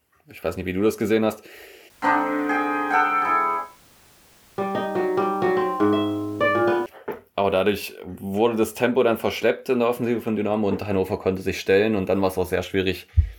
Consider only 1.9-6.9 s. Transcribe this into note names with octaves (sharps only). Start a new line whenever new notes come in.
D3 C4 D4 D#4
G#4 G5
A4 F#5 G5
E4 G#4
G3
D#4
F#3
G3
F#3
C4
G#2
E5
D5
A#2
B3